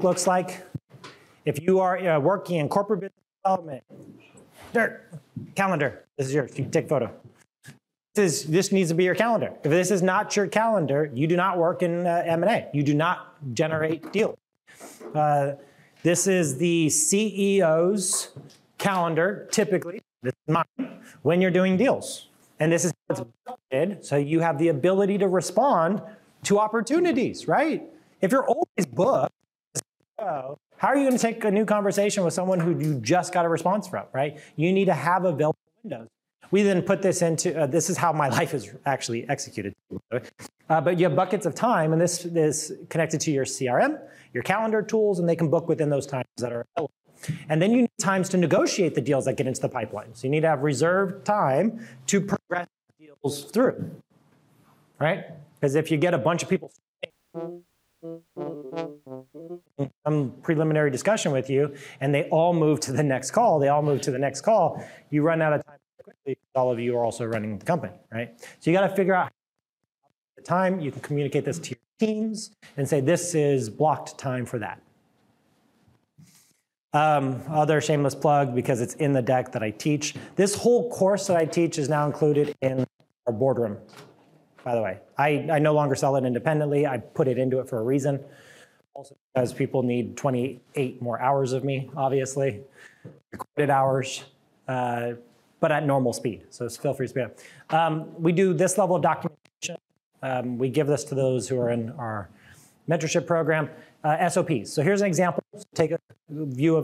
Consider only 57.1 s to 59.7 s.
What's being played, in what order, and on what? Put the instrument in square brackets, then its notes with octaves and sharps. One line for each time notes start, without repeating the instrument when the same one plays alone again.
[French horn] E3 [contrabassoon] F3
[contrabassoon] E3
[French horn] D3 [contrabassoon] F3
[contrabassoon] E3
D3
C3
[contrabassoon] D3 [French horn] E3
[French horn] C3
[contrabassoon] D3
E3
F3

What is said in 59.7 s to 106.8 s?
some preliminary discussion with you and they all move to the next call, they all move to the next call, you run out of time all of you are also running the company, right? So you got to figure out the time. You can communicate this to your teams and say, this is blocked time for that. Um, other shameless plug because it's in the deck that I teach. This whole course that I teach is now included in our boardroom, by the way. I, I no longer sell it independently. I put it into it for a reason. Also because people need 28 more hours of me, obviously, recorded hours, uh, but at normal speed. So feel free to speed up. Um, we do this level of documentation. Um, we give this to those who are in our mentorship program. Uh, SOPs. So here's an example. Take a view of